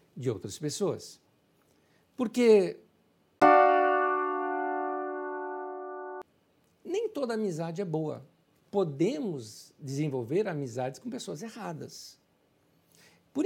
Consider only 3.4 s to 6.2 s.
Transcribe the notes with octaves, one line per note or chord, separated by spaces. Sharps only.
D4 F#4 F5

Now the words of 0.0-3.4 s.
de outras pessoas. Porque